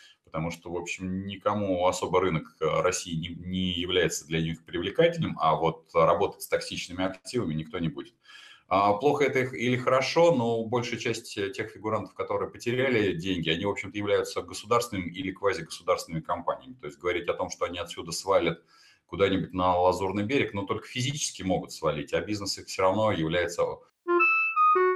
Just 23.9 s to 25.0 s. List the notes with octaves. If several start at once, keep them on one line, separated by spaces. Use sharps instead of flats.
F4
E6
D#6
F#4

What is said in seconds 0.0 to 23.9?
потому что, в общем, никому особо рынок э, России не, не является для них привлекательным, а вот работать с токсичными активами никто не будет. А плохо это или хорошо, но большая часть тех фигурантов, которые потеряли деньги, они, в общем-то, являются государственными или квазигосударственными компаниями. То есть говорить о том, что они отсюда свалят куда-нибудь на Лазурный берег, но только физически могут свалить, а бизнес их все равно является